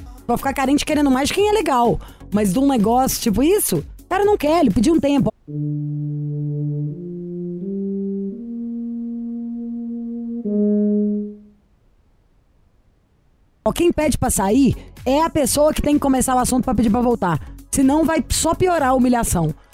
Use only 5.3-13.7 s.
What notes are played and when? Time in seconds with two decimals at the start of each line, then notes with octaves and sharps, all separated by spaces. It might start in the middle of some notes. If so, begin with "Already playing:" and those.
5.49 D3
6.90 F3
7.61 G3
8.32 A#3
10.45 G#3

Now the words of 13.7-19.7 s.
Ó, quem pede pra sair é a pessoa que tem que começar o assunto pra pedir pra voltar. Senão vai só piorar a humilhação.